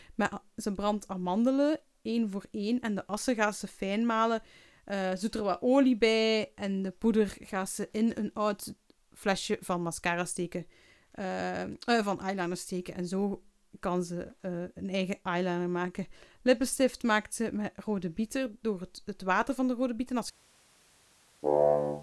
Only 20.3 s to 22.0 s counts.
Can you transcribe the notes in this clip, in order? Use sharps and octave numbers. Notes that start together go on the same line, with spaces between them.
D2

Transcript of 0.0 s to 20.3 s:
Maar ze brandt amandelen, één voor één. En de assen gaat ze fijn malen. Uh, zoet er wat olie bij. En de poeder gaat ze in een oud flesje van mascara steken. Uh, van eyeliner steken. En zo kan ze een eigen eyeliner maken. Lippenstift maakt ze met rode bieten door het, het water van de rode bieten, als